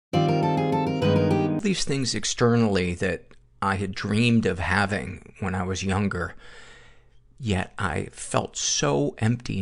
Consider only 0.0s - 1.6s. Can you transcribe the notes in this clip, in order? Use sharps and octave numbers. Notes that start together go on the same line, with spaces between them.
D#3 G3 C4 F4 D5
A#4
A4
G#4
A4
A#4
G2 D#3 G#3 B3 D#4 B4
A#4
G4